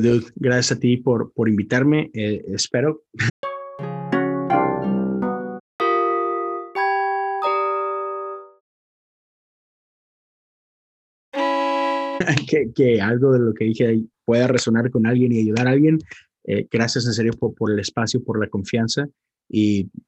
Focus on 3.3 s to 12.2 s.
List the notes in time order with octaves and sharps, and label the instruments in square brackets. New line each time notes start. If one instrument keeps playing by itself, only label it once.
[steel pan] C#5
[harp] C#3 F3 G#4
[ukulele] C#4 [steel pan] F#4
[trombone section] C2 [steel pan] D4 F4 [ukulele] G5
[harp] G3 F6
[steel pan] B3 [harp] F#4
[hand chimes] F4 G4 A#4 F5 D#6 B6
G4 G5 B5 G#6
G4 B4 D5 A#5 D#6
[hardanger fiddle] C#4 E4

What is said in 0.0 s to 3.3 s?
dude, gracias a ti por, por invitarme. Eh, espero